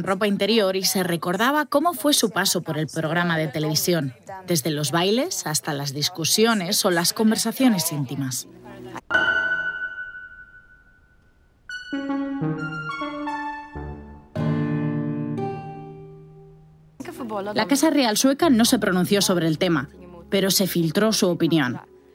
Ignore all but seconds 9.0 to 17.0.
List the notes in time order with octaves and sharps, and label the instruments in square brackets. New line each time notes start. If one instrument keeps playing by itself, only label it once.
[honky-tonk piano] F6 F#6
[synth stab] F#6
C#4
C#4
D#3
F6
F6
C#6
D4
A5
D2
[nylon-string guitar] A#2 D3 D4 [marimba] D#3
[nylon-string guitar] G4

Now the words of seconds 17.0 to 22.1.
La Casa Real sueca no se pronunció sobre el tema, pero se filtró su opinión.